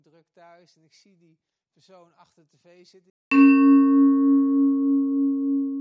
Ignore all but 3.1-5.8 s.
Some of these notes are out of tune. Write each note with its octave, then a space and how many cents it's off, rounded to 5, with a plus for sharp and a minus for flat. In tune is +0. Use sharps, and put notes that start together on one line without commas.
C#4 -10 A#4 -25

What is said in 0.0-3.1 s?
druk thuis en ik zie die persoon achter de tv zitten.